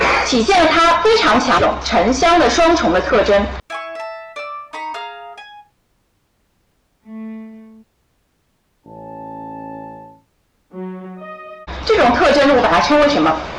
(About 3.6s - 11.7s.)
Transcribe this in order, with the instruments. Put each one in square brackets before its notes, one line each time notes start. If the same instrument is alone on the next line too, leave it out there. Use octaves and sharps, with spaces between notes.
[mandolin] E4 G#5 C#6
E5 A5
D5 E6
D#4 A#5 B5 C#6
G#4 F5 A#5 F6
G#5
[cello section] A3
[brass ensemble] A1 C#4 A5
[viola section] F#3
D#5